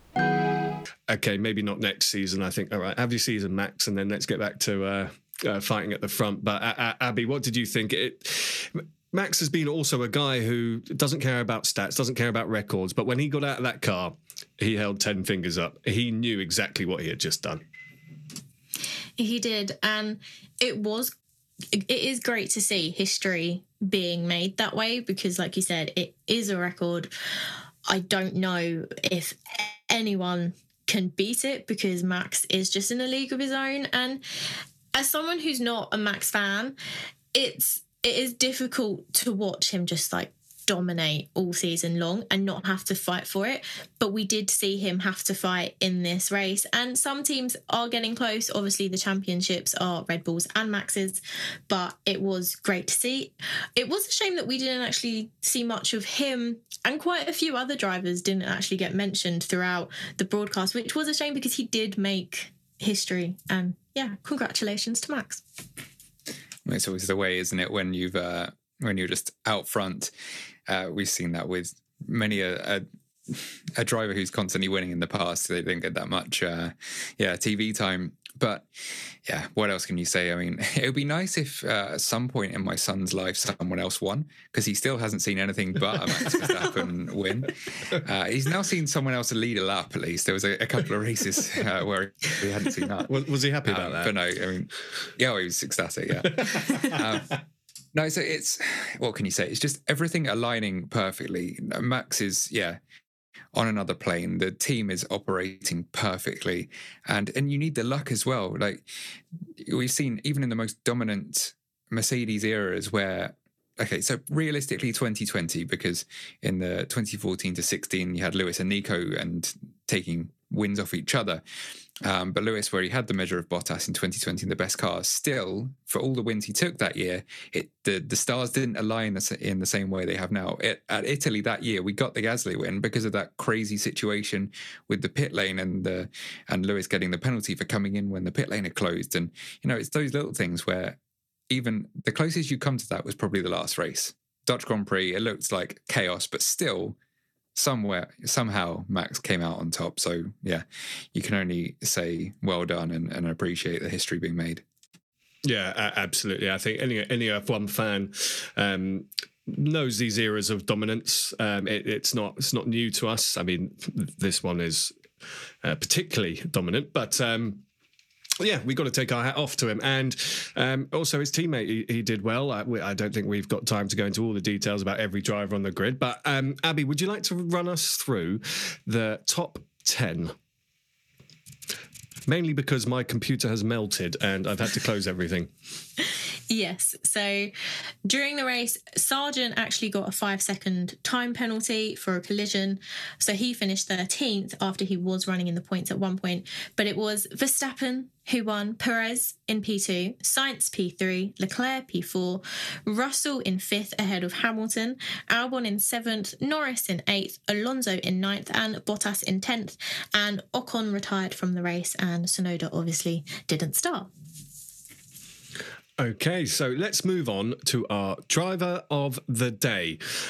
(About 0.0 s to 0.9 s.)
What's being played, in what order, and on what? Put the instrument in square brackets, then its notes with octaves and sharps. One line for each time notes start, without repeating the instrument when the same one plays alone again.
[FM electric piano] D#3 F#3 B3 [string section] E4 G#4 [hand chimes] F#5 G6